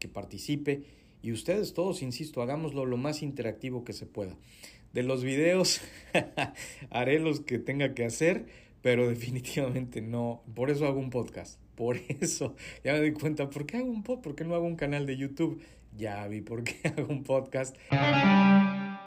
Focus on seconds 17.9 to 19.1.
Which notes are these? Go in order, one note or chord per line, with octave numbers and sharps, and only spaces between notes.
C#3
D4
C#4
G3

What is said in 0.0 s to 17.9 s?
que participe y ustedes todos, insisto, hagámoslo lo más interactivo que se pueda. De los videos haré los que tenga que hacer, pero definitivamente no. Por eso hago un podcast. Por eso ya me di cuenta, ¿por qué hago un podcast? ¿Por qué no hago un canal de YouTube? Ya vi por qué hago un podcast